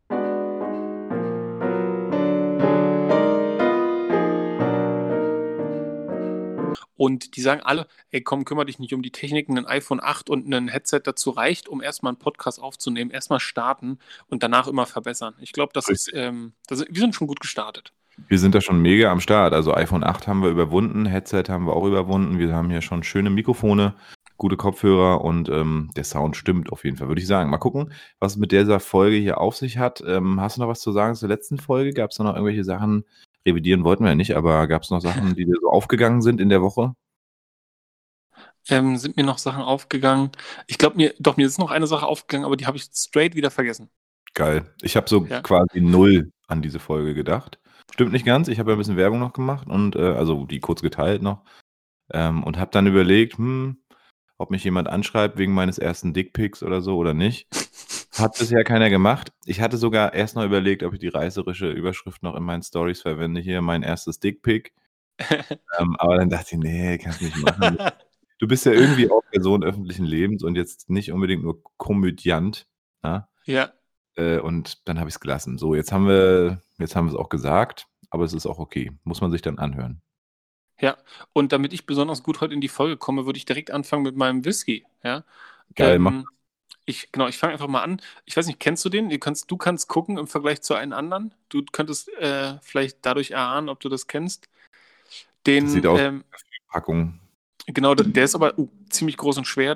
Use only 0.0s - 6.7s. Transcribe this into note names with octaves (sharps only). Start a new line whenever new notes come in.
G#3 B3 D4 F#4 D5
G#3 D#4 F#4
A#2 F3 A#3
F#3 B3 F4 A#4
D3 F#3 D4
D3 F#3 D4 G#4
G#3 D#4 A#4 D5
B3 F4 B4 D#5
F3 A#3 D#4 G#4
B2 F#3 D4 F#4 A#4
A#3 D#4 A#4
D#3 A#3 D4
F#3 A#3 D#4
D3 F3 A#3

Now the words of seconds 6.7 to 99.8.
und die sagen alle, ey komm, kümmere dich nicht um die Techniken, ein iPhone 8 und ein Headset dazu reicht, um erstmal einen Podcast aufzunehmen, erstmal starten und danach immer verbessern. Ich glaube, das Richtig. ist, ähm, das, wir sind schon gut gestartet. Wir sind da schon mega am Start. Also iPhone 8 haben wir überwunden, Headset haben wir auch überwunden. Wir haben hier schon schöne Mikrofone gute Kopfhörer und ähm, der Sound stimmt auf jeden Fall, würde ich sagen. Mal gucken, was mit dieser Folge hier auf sich hat. Ähm, hast du noch was zu sagen zur letzten Folge? Gab es da noch irgendwelche Sachen? Revidieren wollten wir ja nicht, aber gab es noch Sachen, die dir so aufgegangen sind in der Woche? Ähm, sind mir noch Sachen aufgegangen? Ich glaube, mir, doch, mir ist noch eine Sache aufgegangen, aber die habe ich straight wieder vergessen. Geil. Ich habe so ja. quasi null an diese Folge gedacht. Stimmt nicht ganz. Ich habe ja ein bisschen Werbung noch gemacht und äh, also die kurz geteilt noch. Ähm, und habe dann überlegt, hm, ob mich jemand anschreibt wegen meines ersten Dickpics oder so oder nicht. Hat bisher keiner gemacht. Ich hatte sogar erst noch überlegt, ob ich die reißerische Überschrift noch in meinen Stories verwende. Hier mein erstes Dickpic. ähm, aber dann dachte ich, nee, kannst nicht machen. Du bist ja irgendwie auch Person öffentlichen Lebens und jetzt nicht unbedingt nur Komödiant. Na? Ja. Äh, und dann habe ich es gelassen. So, jetzt haben wir, jetzt haben wir es auch gesagt, aber es ist auch okay. Muss man sich dann anhören. Ja, und damit ich besonders gut heute in die Folge komme, würde ich direkt anfangen mit meinem Whisky. Ja. Geil, ähm, mach. Ich, genau, ich fange einfach mal an. Ich weiß nicht, kennst du den? Du kannst, du kannst gucken im Vergleich zu einem anderen. Du könntest äh, vielleicht dadurch erahnen, ob du das kennst. Den, das sieht aus ähm, Packung. Genau, der ist aber uh, ziemlich groß und schwer.